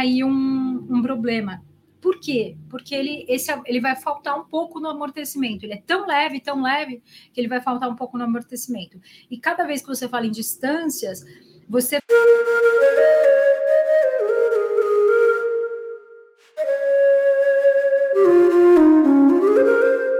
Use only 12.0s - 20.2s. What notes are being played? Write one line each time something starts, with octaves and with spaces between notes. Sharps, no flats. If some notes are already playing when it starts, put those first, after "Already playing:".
A#4
A#4
A#4
A#4
C#5
D#5
C#5
D#5
D#5
C5
G#4
A#4
A#4
G#4
A#4
G#4
A#4
D#5
C#5
G4
F4
F4
D#4
C#4
F4
G4
G#4
C5
A#4
C5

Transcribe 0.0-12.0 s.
aí um, um problema. Por quê? Porque ele, esse, ele vai faltar um pouco no amortecimento. Ele é tão leve, tão leve, que ele vai faltar um pouco no amortecimento. E cada vez que você fala em distâncias, você